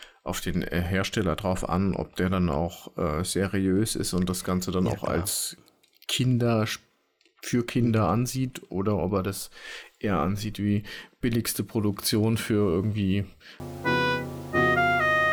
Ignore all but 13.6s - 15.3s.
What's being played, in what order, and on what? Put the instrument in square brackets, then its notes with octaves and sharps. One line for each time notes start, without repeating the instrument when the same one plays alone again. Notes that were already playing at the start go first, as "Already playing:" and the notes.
Already playing: [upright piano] F2 C#3 B3
[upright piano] F2 C#3 F3 B3 F#4 [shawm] B4
[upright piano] F2 C#3 F3 B3 F#4 [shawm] D#5
[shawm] F5
D#5